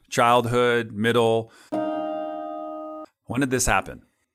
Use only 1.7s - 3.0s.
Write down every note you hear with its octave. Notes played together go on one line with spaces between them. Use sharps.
D#4 F5 G5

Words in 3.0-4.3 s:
When did this happen?